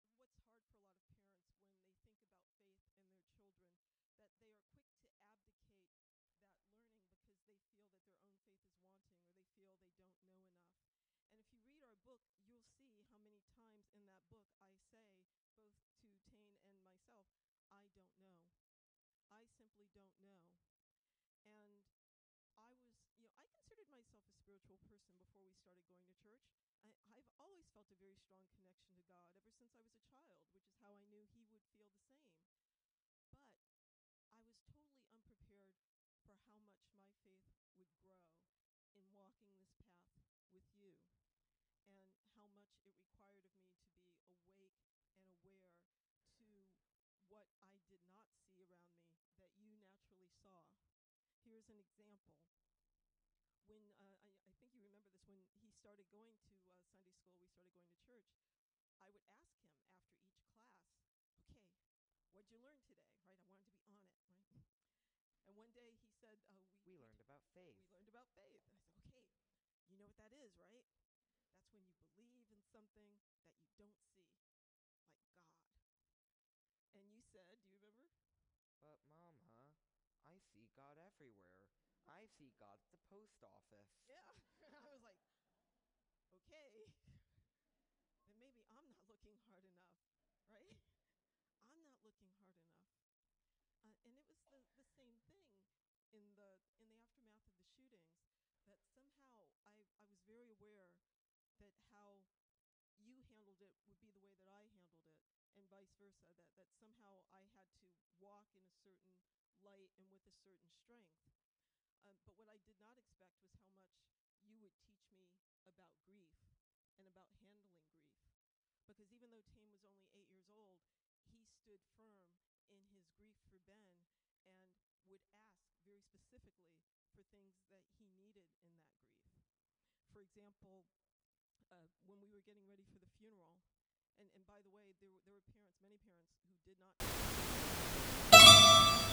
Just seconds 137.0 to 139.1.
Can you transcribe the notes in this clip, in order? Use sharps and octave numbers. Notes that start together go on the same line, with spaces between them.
E5
C#6
D6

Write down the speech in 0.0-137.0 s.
what's hard for a lot of parents when they think about faith in their children, that they are quick to abdicate that learning because they feel that their own faith is wanting or they feel they don't know enough. And if you read our book, you'll see how many times in that book I say, both to Tain and myself, I don't know. I simply don't know. And I was, you know, I considered myself a spiritual person before we started going to church. I, I've always felt a very strong connection to God ever since I was a child, which is how I knew He would feel the same. But I was totally unprepared for how much my faith would grow in walking this path with you and how much it required of me to be awake and aware to what I did not see around me that you naturally saw. Here's an example. When uh, I, I think you remember this, when he started going to uh, Sunday school, we started going to church. I would ask him after each class, "Okay, what'd you learn today?" Right? I wanted to be on it, right? And one day he said, uh, We we, learned about faith. we learned about faith. And I said, okay, you know what that is, right? That's when you believe in something that you don't see, like God. And you said, do you remember? But Mama, I see God everywhere. I see God at the post office. Yeah. I was like, okay, then maybe I'm not looking hard enough, right? I'm not looking hard enough. Uh, and it was the, the same thing in the in the aftermath of the shootings that somehow I, I was very aware that how you handled it would be the way that I handled it and vice versa that that somehow I had to walk in a certain light and with a certain strength. Um, but what I did not expect was how much you would teach me about grief and about handling grief. Because even though Tain was only eight years old he stood firm in his grief for Ben and would ask very specifically for things that he needed in that grief. For example, uh, when we were getting ready for the funeral, and, and by the way, there were, there were parents, many parents, who did not